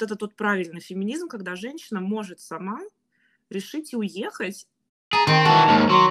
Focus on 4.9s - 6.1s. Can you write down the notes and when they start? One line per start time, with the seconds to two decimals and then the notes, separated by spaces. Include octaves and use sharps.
5.13 G#4 A5 A#5
5.27 D#3 C4 G5
5.45 E3 F#4 A4 A5
5.68 D#2 G#2
5.89 F#3 C6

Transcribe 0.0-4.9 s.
это тот правильный феминизм, когда женщина может сама решить и уехать,